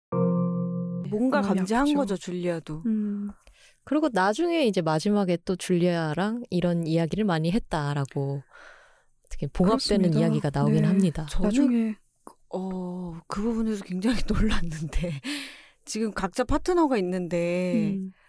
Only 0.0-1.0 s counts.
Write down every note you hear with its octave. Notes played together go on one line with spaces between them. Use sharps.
C3 F3 A#4 C5 D6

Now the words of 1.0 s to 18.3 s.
뭔가 감지한. 거죠, 줄리아도. 음, 그리고 나중에 이제 마지막에 또 줄리아랑 이런 이야기를 많이 했다라고 어떻게 봉합되는 그렇습니다. 이야기가 나오긴 네. 합니다. 저는 나중에 어, 그 부분에서 굉장히 놀랐는데. 지금 각자 파트너가 있는데 음,